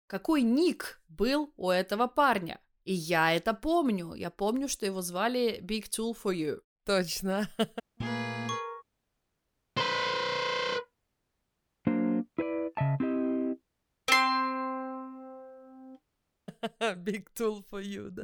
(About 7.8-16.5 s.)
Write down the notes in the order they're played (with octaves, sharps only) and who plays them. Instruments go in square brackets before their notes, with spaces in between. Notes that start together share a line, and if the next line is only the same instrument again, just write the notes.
[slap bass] A#2 A3 [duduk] A#3 [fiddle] G#4 B4
[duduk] A#4 [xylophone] C#6
[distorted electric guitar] B4 C5
[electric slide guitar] F#3 A#3 D4 C5
E4 B4 C5 D5
C#3 D#5 E5 A5
C4 E4 G4 D#5
[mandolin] C4 C6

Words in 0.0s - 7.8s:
Какой ник был у этого парня? И я это помню. Я помню, что его звали Big Tool for You. Точно.